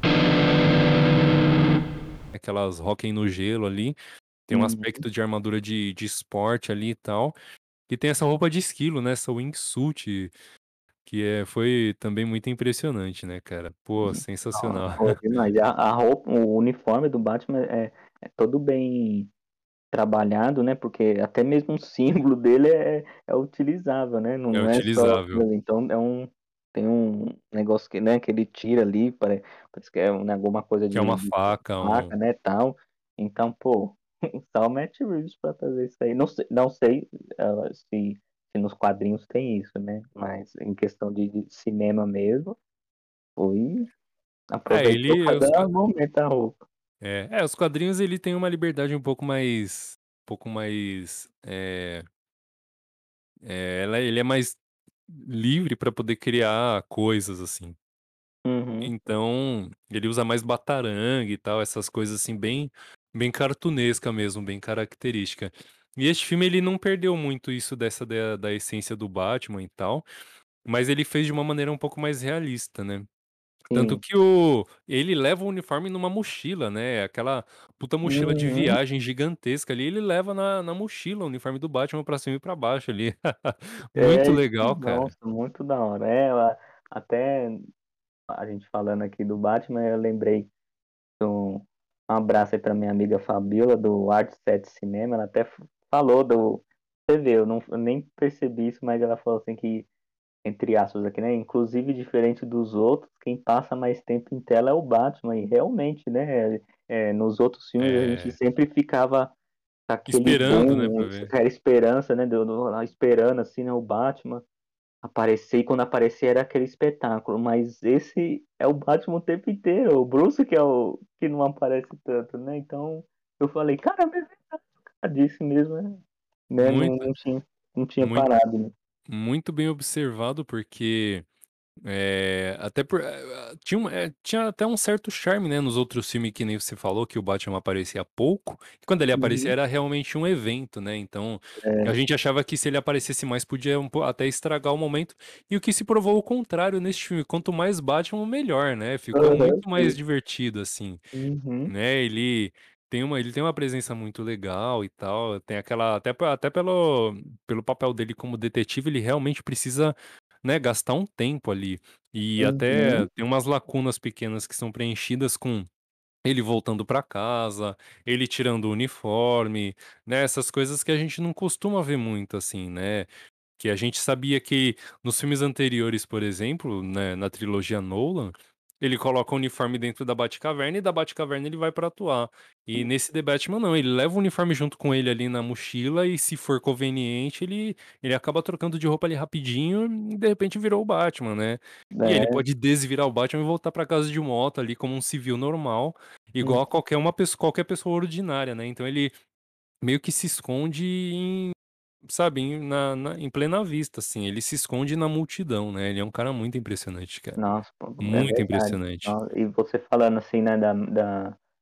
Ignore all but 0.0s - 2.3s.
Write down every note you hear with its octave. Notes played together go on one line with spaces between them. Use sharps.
D3 D#3 F3 B3 D4 D#4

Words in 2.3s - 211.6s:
Aquelas hockey no gelo ali. Tem um Uhum. aspecto de armadura de, de esporte ali e tal. E tem essa roupa de esquilo, né? Essa wingsuit. Que é, foi também muito impressionante, né, cara? Pô, Uhum. sensacional. Demais. A, roupa, o uniforme do Batman é, é todo bem trabalhado, né? Porque até mesmo o símbolo dele é, é utilizável, né? Não É é, utilizável. só. Então é um. Tem um negócio que, né, que ele tira ali, parece, parece que é um- alguma coisa de, Que é uma de faca, um... faca, né? Tal. Então, pô, só o Matt Reeves pra fazer isso aí. Não sei, não sei ah, se, se nos quadrinhos tem isso, né? Mas em questão de, de cinema mesmo, foi. Aproveitou ele- cada os momento a roupa. É, é, os quadrinhos ele tem uma liberdade um pouco mais. Um pouco mais. É, é, ela- ele é mais livre pra poder criar coisas assim. Uhum. Então, ele usa mais batarangue e tal, essas coisas assim, bem, bem cartunesca mesmo, bem característica. E este filme, ele não perdeu muito isso dessa da, da essência do Batman e tal, mas ele fez de uma maneira um pouco mais realista, né? Tanto que o ele leva o uniforme numa mochila, né? Aquela puta mochila de Uhum. viagem gigantesca ali, ele leva na, na mochila o uniforme do Batman pra cima e pra baixo ali. Muito É, legal, cara. Nossa, muito da hora. É, ela- até a gente falando aqui do Batman, eu lembrei de um, um abraço aí pra minha amiga Fabiola do Art Set Cinema. Ela até falou do. Você vê, eu, não, eu nem percebi isso, mas ela falou assim que, entre aspas aqui, né? Inclusive, diferente dos outros, quem passa mais tempo em tela é o Batman. E realmente, né? é, nos outros filmes a É. gente sempre ficava aquele Esperando, né, boom, pra ver. aquela esperança, né? Do, do- esperando assim, né? O Batman aparecer e quando aparecer era aquele espetáculo. Mas esse é o Batman o tempo inteiro. O Bruce que é o que não aparece tanto, né? Então eu falei, cara, mas é disse mesmo, né? Né, Não, Muito. não tinha, não tinha Muito. parado, né? Muito bem observado, porque é, até por, é, tinha, um- é, tinha até um certo charme, né, nos outros filmes que nem você falou, que o Batman aparecia pouco, e quando ele aparecia Uhum. era realmente um evento, né, então É. a gente achava que se ele aparecesse mais podia um po- até estragar o momento, e o que se provou o contrário nesse filme, quanto mais Batman, melhor, né, ficou Aham, muito mais divertido, assim, Uhum. né? Ele tem uma, ele tem uma presença muito legal e tal. Tem aquela até até pelo pelo papel dele como detetive, ele realmente precisa, né, gastar um tempo ali. E Uhum. até tem umas lacunas pequenas que são preenchidas com ele voltando pra casa, ele tirando o uniforme, né? Essas coisas que a gente não costuma ver muito assim, né? Que a gente sabia que nos filmes anteriores, por exemplo, né, na trilogia Nolan, ele coloca o uniforme dentro da Batcaverna e da Batcaverna ele vai pra atuar. E nesse The Batman não, ele leva o uniforme junto com ele ali na mochila e se for conveniente, ele, ele acaba trocando de roupa ali rapidinho e de repente virou o Batman, né? E aí ele É, pode desvirar o Batman e voltar pra casa de moto ali como um civil normal, igual Hum. a qualquer uma pessoa, qualquer pessoa ordinária, né? Então ele meio que se esconde em, sabe, em, na, na- em plena vista, assim. Ele se esconde na multidão, né? Ele é um cara muito impressionante, cara. Nossa, pô, é Muito verdade. impressionante. Nossa, E você falando assim, né, da, da,